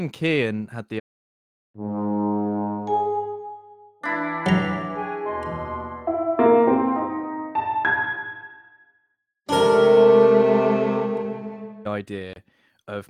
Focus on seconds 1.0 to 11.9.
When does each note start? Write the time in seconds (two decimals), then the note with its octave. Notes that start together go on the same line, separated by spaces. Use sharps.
1.76 G#2
2.87 G#4 G#5
4.03 E3 D4 E4
4.46 F#3 A#5
4.95 G#4 C#5 G5 G#5
5.24 D#2 B2 D#5 C6
6.07 E4
6.39 A#3
6.67 C4
6.96 D#4
7.55 A5
7.85 G#6
9.49 C3 G#3 A3 D4 A#4